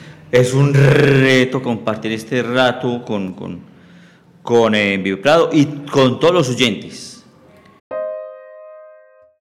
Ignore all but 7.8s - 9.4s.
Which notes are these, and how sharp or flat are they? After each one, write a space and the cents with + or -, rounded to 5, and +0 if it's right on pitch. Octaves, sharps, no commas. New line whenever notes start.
C5 -5 D#5 +0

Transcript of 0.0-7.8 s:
Es un reto compartir este rato con, con, con eh, Vive Prado y con todos los oyentes.